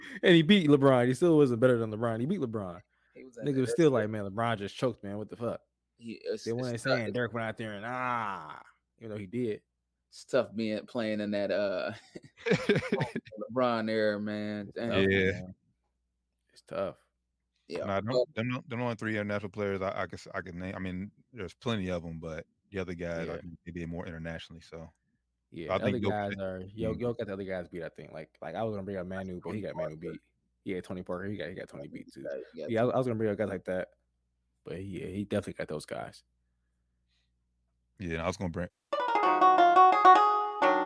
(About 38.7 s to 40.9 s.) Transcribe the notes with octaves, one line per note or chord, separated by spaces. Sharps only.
D5
B4
A#4
G#4
F3 G#3 D#4 F#4
F#4
F4
F#4
G#4
F#4
G#4
D#3 F#3 D4